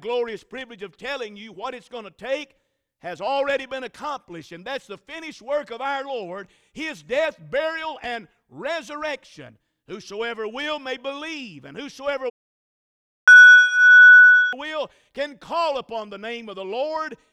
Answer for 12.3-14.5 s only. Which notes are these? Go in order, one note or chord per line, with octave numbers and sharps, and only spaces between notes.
F#6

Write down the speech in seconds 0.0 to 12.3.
glorious privilege of telling you what it's going to take has already been accomplished, and that's the finished work of our Lord, his death, burial, and resurrection. Whosoever will may believe, and whosoever